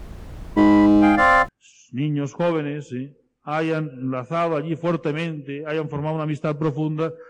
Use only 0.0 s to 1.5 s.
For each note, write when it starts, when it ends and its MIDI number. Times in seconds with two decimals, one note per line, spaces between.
0.57 1.16 44
0.57 0.85 83
1.02 1.15 68
1.02 1.15 77
1.02 1.15 79
1.17 1.42 60
1.17 1.42 74
1.17 1.42 77